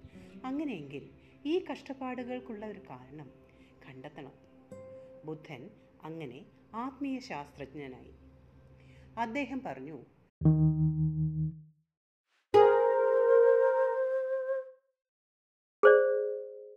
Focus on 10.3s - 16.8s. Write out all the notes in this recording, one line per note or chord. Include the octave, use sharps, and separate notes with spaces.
D#2 D#3
G#4 A#4 C5
G#4 C5 D5